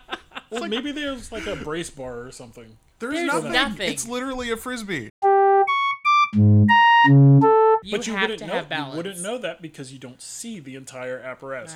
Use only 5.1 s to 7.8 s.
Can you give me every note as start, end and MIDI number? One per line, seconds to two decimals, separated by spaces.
5.23 5.61 67
5.68 5.91 85
6.05 6.23 86
6.35 6.63 44
6.69 7.06 82
7.06 7.38 49
7.42 7.74 69